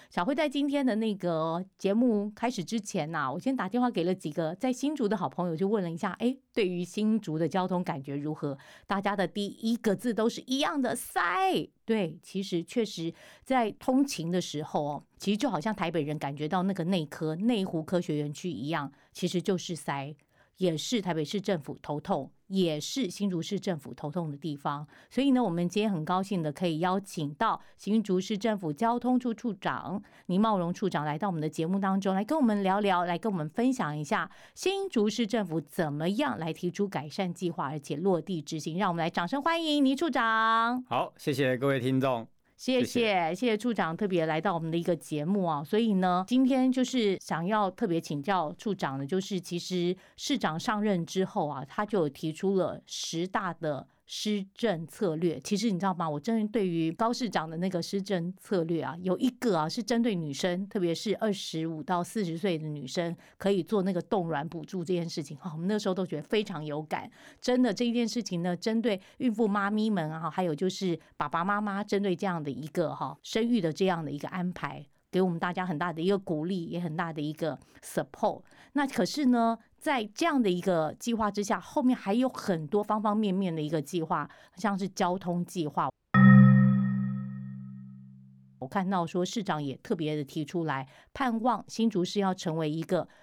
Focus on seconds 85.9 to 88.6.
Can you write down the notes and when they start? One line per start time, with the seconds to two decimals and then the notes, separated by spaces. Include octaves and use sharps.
86.14 C3 G3